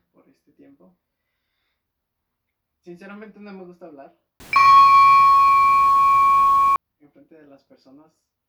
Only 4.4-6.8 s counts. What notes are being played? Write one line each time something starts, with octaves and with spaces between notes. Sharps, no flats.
C#6 D7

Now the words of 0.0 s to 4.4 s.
Por este tiempo. Sinceramente no me gusta hablar